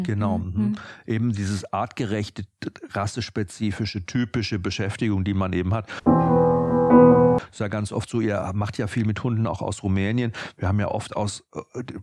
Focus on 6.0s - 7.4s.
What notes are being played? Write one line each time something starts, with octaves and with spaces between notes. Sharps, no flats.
E2 B2 C4
B3
B3
E2 B2 B3
B3